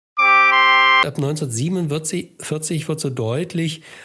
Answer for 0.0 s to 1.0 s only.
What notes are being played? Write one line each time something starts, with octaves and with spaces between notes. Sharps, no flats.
C4 G4 D6
C6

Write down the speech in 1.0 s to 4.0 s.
ab 1947 wird so deutlich,